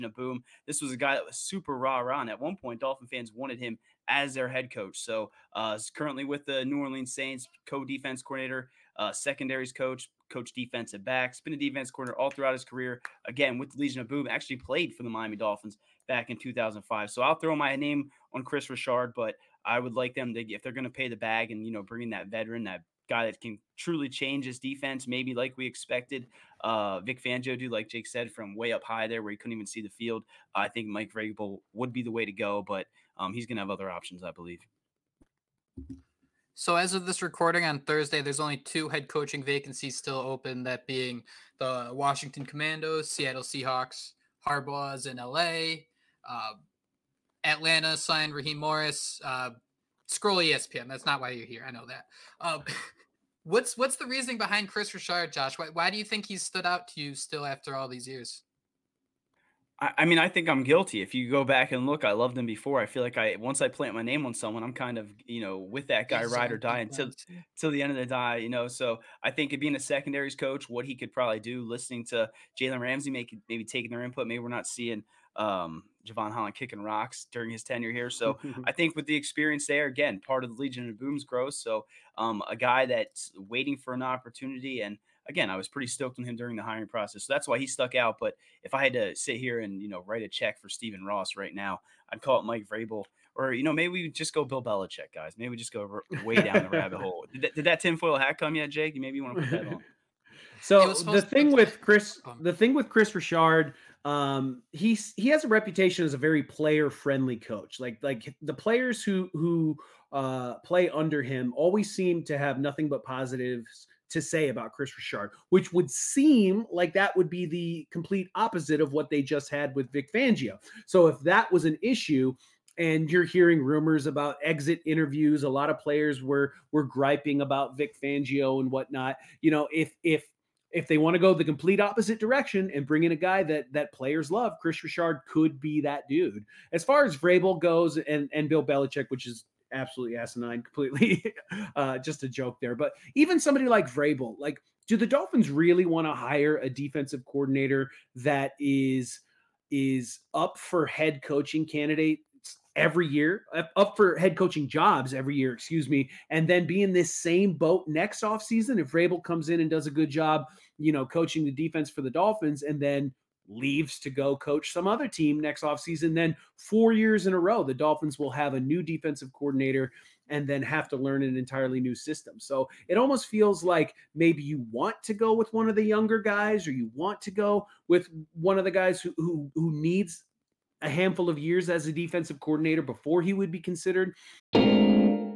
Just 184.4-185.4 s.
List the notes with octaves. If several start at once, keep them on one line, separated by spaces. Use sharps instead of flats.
G#3 A3 C4 D4 F4 A#4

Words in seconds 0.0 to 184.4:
of Boom. This was a guy that was super raw rah. At one point, Dolphin fans wanted him as their head coach. So uh, currently with the New Orleans Saints, co-defense coordinator, uh, secondaries coach, coach defensive backs, been a defense coordinator all throughout his career. Again, with the Legion of Boom, actually played for the Miami Dolphins back in 2005. So I'll throw my name on Kris Richard, but I would like them to, if they're going to pay the bag and, you know, bring in that veteran, that guy that can truly change his defense, maybe like we expected. Uh, Vic Fangio do, like Jake said, from way up high there where he couldn't even see the field. I think Mike Vrabel would be the way to go, but um, he's going to have other options, I believe. So as of this recording on Thursday, there's only two head coaching vacancies still open. That being the Washington Commanders, Seattle Seahawks, Harbaugh's in LA. Uh, Atlanta signed Raheem Morris. Uh, scroll ESPN. That's not why you're here. I know that. Um, what's what's the reasoning behind Kris Richard, Josh? Why, why do you think he's stood out to you still after all these years? I, mean, I think I'm guilty. If you go back and look, I loved him before. I feel like I once I plant my name on someone, I'm kind of you know with that guy, ride or die until until the end of the die. You know, so I think it being a secondaries coach, what he could probably do, listening to Jalen Ramsey, make maybe taking their input. Maybe we're not seeing um, Jevon Holland kicking rocks during his tenure here. So I think with the experience there, again, part of the Legion of Boom's growth. So um, a guy that's waiting for an opportunity and again, I was pretty stoked on him during the hiring process. So that's why he stuck out. But if I had to sit here and, you know, write a check for Stephen Ross right now, I'd call it Mike Vrabel. Or, you know, maybe we just go Bill Belichick, guys. Maybe we just go way down the rabbit hole. Did that, did that tinfoil hat come yet, Jake? You maybe you want to put that on. So the thing with Kris, the thing with Kris Richard, um, he's he has a reputation as a very player friendly coach. Like like the players who who uh, play under him always seem to have nothing but positives to say about Kris Richard, which would seem like that would be the complete opposite of what they just had with Vic Fangio. So if that was an issue, and you're hearing rumors about exit interviews, a lot of players were were griping about Vic Fangio and whatnot. You know, if if if they want to go the complete opposite direction and bring in a guy that that players love, Kris Richard could be that dude. As far as Vrabel goes and and Bill Belichick, which is absolutely asinine, completely uh, just a joke there. But even somebody like Vrabel, like, do the Dolphins really want to hire a defensive coordinator that is is up for head coaching candidate every year, up for head coaching jobs every year, excuse me, and then be in this same boat next offseason if Vrabel comes in and does a good job, you know, coaching the defense for the Dolphins, and then leaves to go coach some other team next offseason, then four years in a row, the Dolphins will have a new defensive coordinator and then have to learn an entirely new system. So it almost feels like maybe you want to go with one of the younger guys or you want to go with one of the guys who who, who needs a handful of years as a defensive coordinator before he would be considered